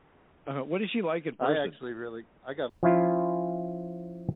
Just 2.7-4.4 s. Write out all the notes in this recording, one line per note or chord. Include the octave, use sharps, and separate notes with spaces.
F3 C#4 E4 F4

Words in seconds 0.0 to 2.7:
Uh, what is she like in person? I actually really I got